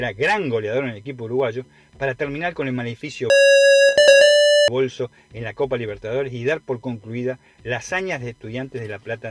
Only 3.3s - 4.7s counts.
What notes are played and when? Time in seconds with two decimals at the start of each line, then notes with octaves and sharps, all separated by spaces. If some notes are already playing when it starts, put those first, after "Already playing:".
Already playing: C#5
3.98 D5
4.08 C#5
4.20 D5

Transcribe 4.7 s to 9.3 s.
bolso en la Copa Libertadores y dar por concluida las hazañas de estudiantes de La Plata